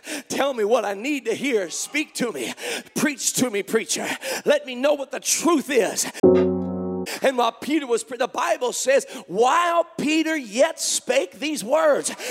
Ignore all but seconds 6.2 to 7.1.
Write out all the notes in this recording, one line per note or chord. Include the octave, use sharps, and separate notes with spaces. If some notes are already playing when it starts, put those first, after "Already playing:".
F#2 F#3 C4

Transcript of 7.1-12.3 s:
And while Peter was, the Bible says, while Peter yet spake these words,